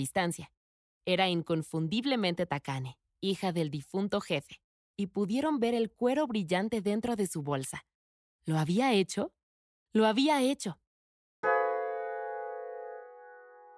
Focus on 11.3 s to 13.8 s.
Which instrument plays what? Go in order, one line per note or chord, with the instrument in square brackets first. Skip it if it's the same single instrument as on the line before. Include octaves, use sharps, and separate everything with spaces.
[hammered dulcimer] F#4 G#4 B4 [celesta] A4 C5 F5